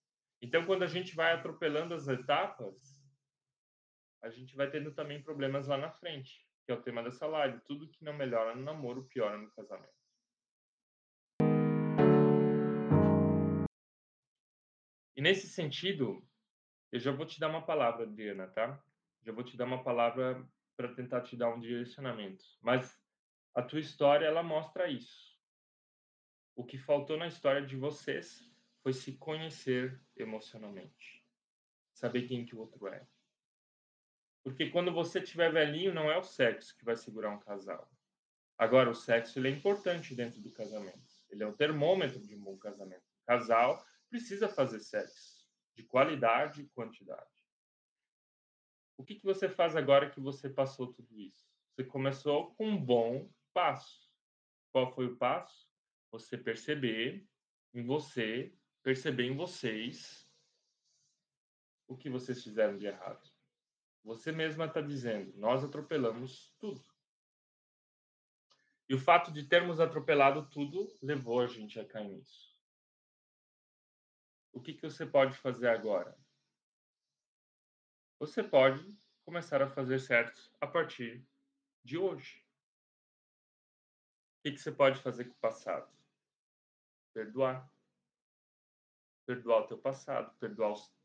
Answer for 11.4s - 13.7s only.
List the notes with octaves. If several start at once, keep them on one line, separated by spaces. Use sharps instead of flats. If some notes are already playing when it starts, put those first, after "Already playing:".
Already playing: D#3 G#3 B3
D3 F#3 A3
F#2 D#3 G#3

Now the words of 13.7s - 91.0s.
E nesse sentido, eu já vou te dar uma palavra, Adriana, tá? Já vou te dar uma palavra para tentar te dar um direcionamento. Mas a tua história, ela mostra isso. O que faltou na história de vocês foi se conhecer emocionalmente. Saber quem que o outro é. Porque quando você tiver velhinho, não é o sexo que vai segurar um casal. Agora, o sexo ele é importante dentro do casamento. Ele é o termômetro de um bom casamento. O casal precisa fazer sexo de qualidade e quantidade. O que, que você faz agora que você passou tudo isso? Você começou com um bom passo. Qual foi o passo? Você perceber em você, perceber em vocês o que vocês fizeram de errado. Você mesma está dizendo, nós atropelamos tudo. E o fato de termos atropelado tudo levou a gente a cair nisso. O que, que você pode fazer agora? Você pode começar a fazer certo a partir de hoje. O que, que você pode fazer com o passado? Perdoar. Perdoar o teu passado, perdoar os...